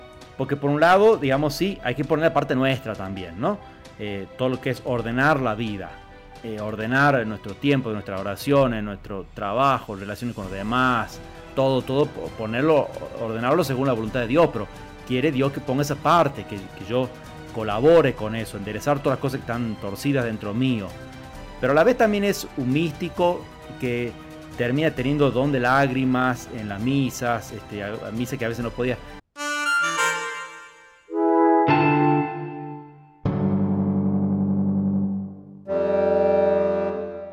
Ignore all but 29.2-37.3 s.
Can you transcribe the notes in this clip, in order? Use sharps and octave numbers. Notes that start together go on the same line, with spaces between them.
D4
F6
E3 D5
A4 A#4 C5
E4 G#4 B4
D3 F4 G5 A5
G2 D3 F#3
F2 G3